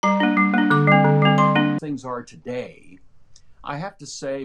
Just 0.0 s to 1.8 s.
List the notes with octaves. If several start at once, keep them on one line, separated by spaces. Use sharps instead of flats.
G3 A#5
A#3 D4
G3
A#3 D4
D3 D6
G3 C4
D3
G3 C4
G3 C6
A#3 D4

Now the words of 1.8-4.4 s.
things are today, I have to say,